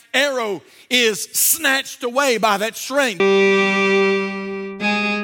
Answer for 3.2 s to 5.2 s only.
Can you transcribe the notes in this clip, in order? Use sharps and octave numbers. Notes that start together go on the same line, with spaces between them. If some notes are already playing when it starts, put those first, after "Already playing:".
Already playing: G3 G4
G#3 G#4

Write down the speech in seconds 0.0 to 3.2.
arrow is snatched away by that string.